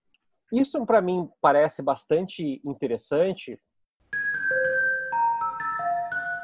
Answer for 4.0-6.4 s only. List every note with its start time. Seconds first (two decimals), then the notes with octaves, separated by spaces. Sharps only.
4.13 G#6
4.34 G6
4.51 C5
4.65 G6
5.12 A#5
5.41 E6
5.60 A6
5.79 F5
6.12 F#6